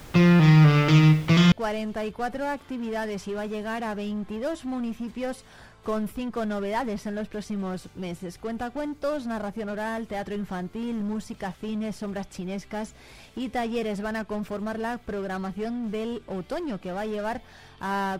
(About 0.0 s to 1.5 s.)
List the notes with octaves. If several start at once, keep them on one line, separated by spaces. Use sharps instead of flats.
F3
D#3
D3
D#3
E3
F3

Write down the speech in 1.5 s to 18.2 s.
44 actividades y va a llegar a 22 municipios con cinco novedades en los próximos meses. Cuentacuentos, narración oral, teatro infantil, música, cine, sombras chinescas y talleres van a conformar la programación del otoño que va a llevar a